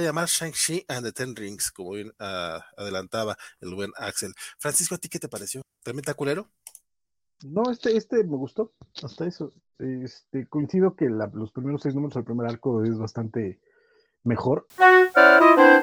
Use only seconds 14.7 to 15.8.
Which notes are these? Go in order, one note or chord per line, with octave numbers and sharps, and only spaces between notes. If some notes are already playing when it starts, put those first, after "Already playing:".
F#4
C#4 E4 C5 D5 F#5 F6
E4 F4 D#5
B3 C4 D4 E4 C5